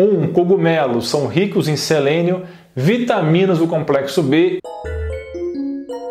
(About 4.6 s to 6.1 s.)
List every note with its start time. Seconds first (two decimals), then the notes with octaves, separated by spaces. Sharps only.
4.64 B4 D#5 E5 G#5 A5
4.84 D#2 A4 F6 F#6 A6 B6
5.10 C5 C#7
5.34 F4
5.55 C#4
5.89 B4 F5 A#5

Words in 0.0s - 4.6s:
Um, cogumelos são ricos em selênio, vitaminas do complexo B